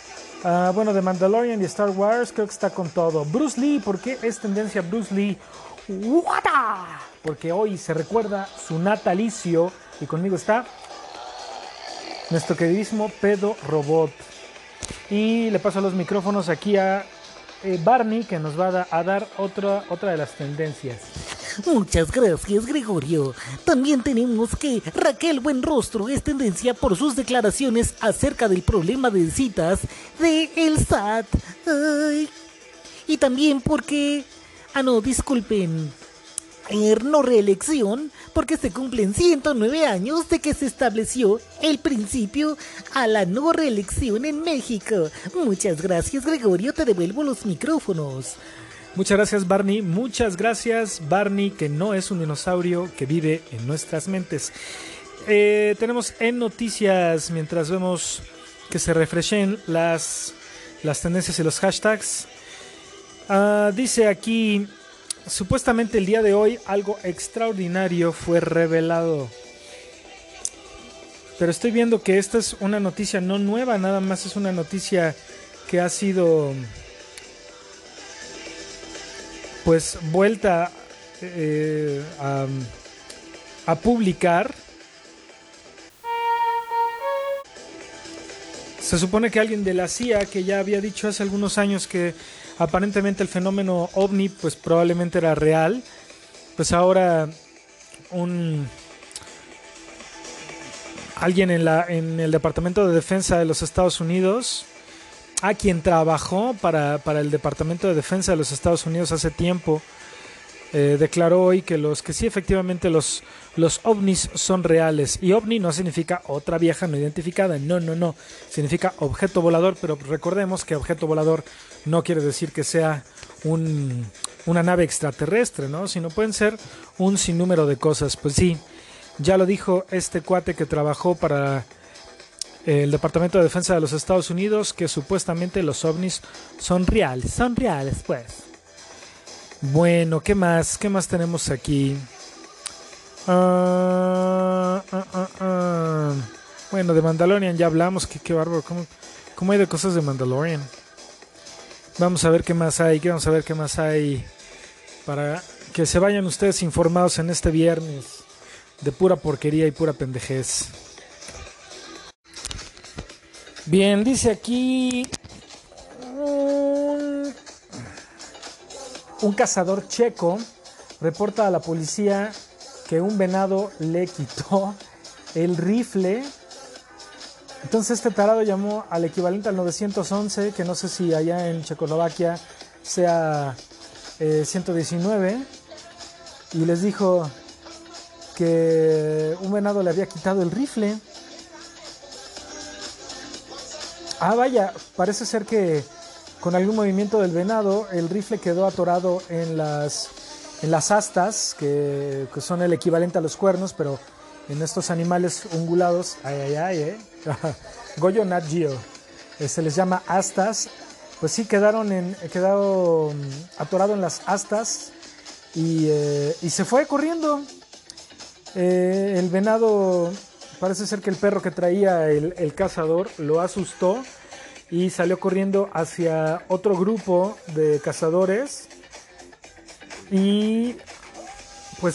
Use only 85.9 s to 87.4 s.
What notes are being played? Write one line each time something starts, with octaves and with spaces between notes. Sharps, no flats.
A#4
A#4
C#5